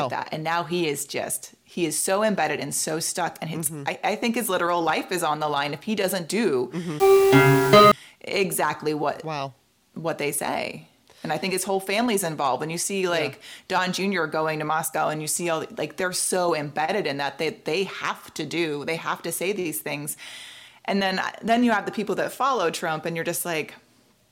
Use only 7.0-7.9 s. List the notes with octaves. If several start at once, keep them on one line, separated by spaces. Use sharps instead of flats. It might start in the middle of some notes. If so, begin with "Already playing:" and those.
Already playing: G4
C#3
G#3